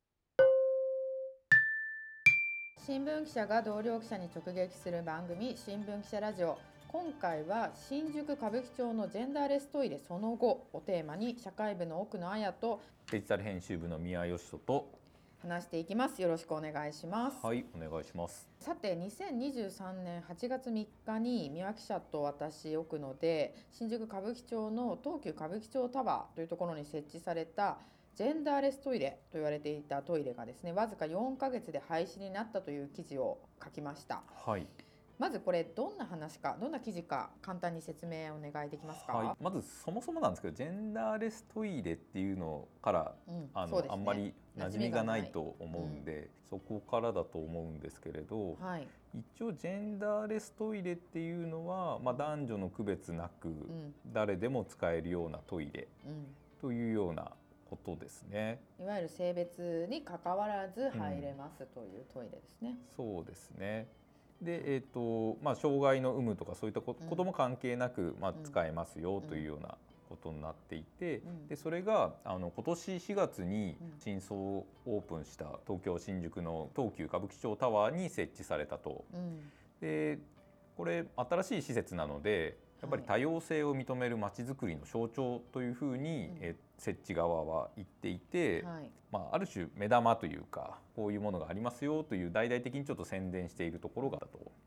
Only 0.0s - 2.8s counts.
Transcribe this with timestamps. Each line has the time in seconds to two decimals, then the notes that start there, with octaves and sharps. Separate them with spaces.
0.39 C5
1.52 A6
2.26 D7